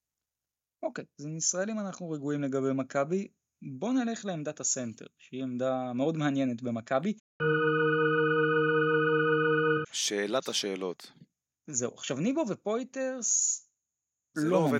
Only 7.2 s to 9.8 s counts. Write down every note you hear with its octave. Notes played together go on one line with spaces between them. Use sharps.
D#3 A#4 D#6 F#6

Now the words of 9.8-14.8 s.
שאלת השאלות. זהו, עכשיו ניבו ופויטרס לא לא עובד.